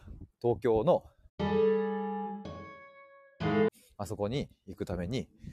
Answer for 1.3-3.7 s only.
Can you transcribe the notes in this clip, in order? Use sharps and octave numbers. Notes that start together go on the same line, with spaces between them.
G3 G#4 A4
C#5
A2 E3 G#3 D#4 A4 F5